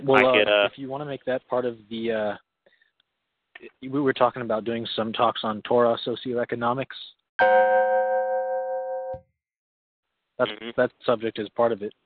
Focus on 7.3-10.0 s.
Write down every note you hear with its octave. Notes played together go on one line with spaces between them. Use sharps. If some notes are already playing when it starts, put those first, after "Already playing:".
C5 F#5 A#5 G6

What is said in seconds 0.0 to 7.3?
Well, could, uh, uh, if you want to make that part of the, uh, we were talking about doing some talks on Torah socioeconomics.